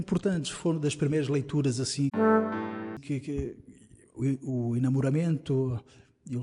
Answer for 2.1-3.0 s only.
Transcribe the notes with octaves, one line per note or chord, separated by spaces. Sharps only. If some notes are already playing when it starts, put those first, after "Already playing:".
G2 A3
A2